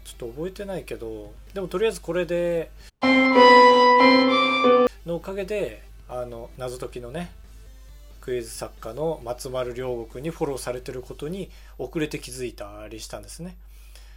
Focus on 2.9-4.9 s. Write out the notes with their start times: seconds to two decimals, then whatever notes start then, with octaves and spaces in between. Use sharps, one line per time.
3.03 C4 C6
3.35 B3 B5
4.00 C4 C6
4.32 D6
4.64 B3